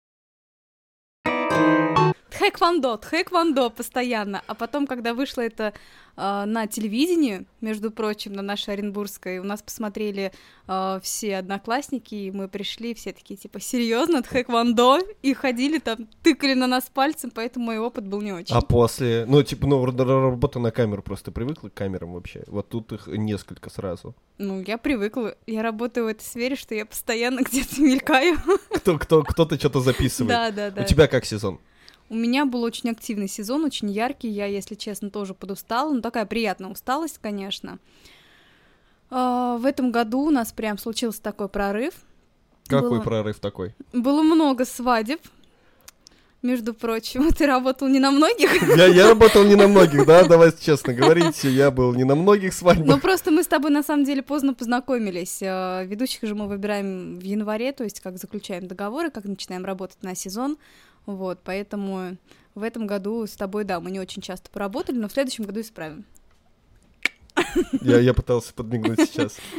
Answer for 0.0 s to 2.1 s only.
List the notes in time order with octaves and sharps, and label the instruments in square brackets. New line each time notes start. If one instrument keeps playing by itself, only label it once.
[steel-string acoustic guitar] B3 [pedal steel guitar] D#4 E4 D5
[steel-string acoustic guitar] D#3 E3 G#4 [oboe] C5
[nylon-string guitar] D#3 F#4 A5 [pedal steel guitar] F4 A4 C#6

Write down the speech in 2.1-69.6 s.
тхэквондо, тхэквондо постоянно. А потом, когда вышло это э, на телевидении, между прочим, на нашей Оренбургской, у нас посмотрели э, все одноклассники, и мы пришли, все такие, типа, серьезно, тхэквондо? И ходили там, тыкали на нас пальцем, поэтому мой опыт был не очень. А после, ну, типа, ну, работа на камеру, просто привыкла к камерам вообще? Вот тут их несколько сразу. Ну, я привыкла. Я работаю в этой сфере, что я постоянно где-то мелькаю. Кто, кто, кто-то что-то записывает. Да, да, да. У тебя как сезон? У меня был очень активный сезон, очень яркий. Я, если честно, тоже подустала. Ну, такая приятная усталость, конечно. А, в этом году у нас прям случился такой прорыв. Какой было... прорыв такой? Было много свадеб. Между прочим, ты работал не на многих. Я, я работал не на многих, да, давай честно говорить, я был не на многих свадьбах. Ну просто мы с тобой на самом деле поздно познакомились. А, ведущих же мы выбираем в январе, то есть как заключаем договоры, как начинаем работать на сезон. Вот, поэтому в этом году с тобой, да, мы не очень часто поработали, но в следующем году исправим. Я, я пытался подмигнуть сейчас.